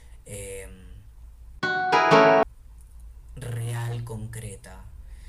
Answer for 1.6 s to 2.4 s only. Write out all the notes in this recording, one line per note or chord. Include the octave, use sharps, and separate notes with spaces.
F#4
E4 G#4 A#4 B4
A3 C#4 F#4 A#4